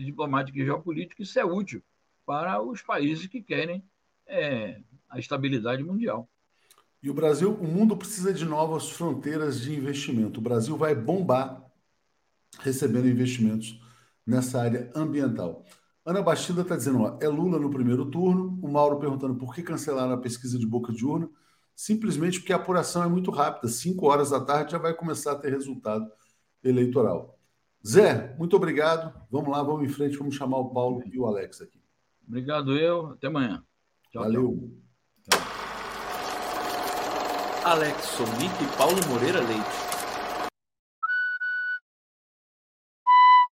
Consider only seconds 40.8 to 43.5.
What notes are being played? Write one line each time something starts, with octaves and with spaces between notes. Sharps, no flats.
E6
F#6
F#6
B5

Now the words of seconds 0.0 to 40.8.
diplomático e geopolítico, isso é útil para os países que querem é, a estabilidade mundial. E o Brasil, o mundo precisa de novas fronteiras de investimento. O Brasil vai bombar recebendo investimentos nessa área ambiental. Ana Bastida está dizendo: ó, é Lula no primeiro turno. O Mauro perguntando por que cancelaram a pesquisa de boca de urna. Simplesmente porque a apuração é muito rápida. Cinco horas da tarde já vai começar a ter resultado eleitoral. Zé, muito obrigado. Vamos lá, vamos em frente, vamos chamar o Paulo e o Alex aqui. Obrigado eu, até amanhã. Tchau, Valeu. Tchau. Alex Sonic e Paulo Moreira Leite.